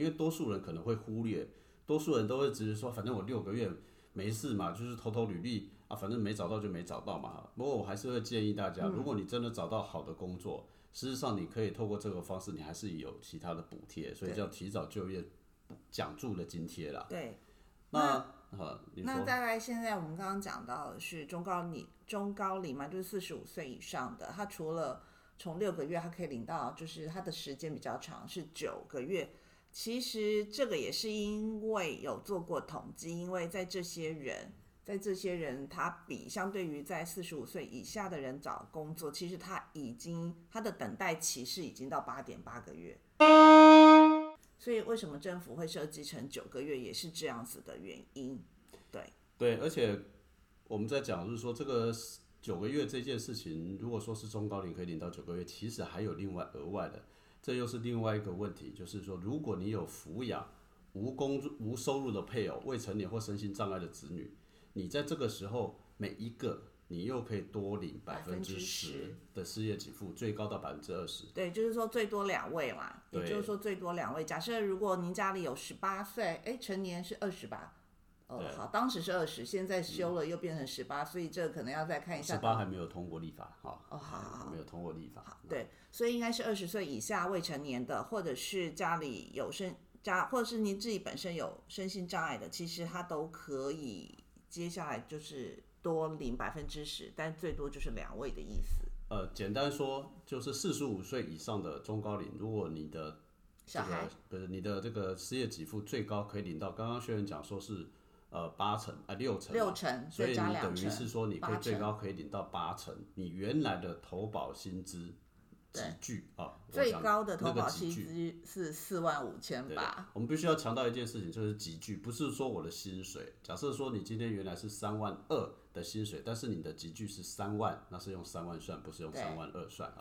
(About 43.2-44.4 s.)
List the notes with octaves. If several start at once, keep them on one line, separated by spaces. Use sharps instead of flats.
D#4